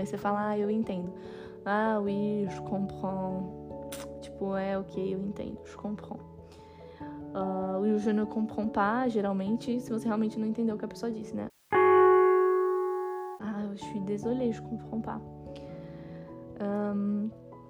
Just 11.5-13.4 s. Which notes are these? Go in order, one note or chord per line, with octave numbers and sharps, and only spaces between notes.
F#4 G#4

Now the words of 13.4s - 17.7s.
Ah, eu suis désolé, je comprends pas. Um,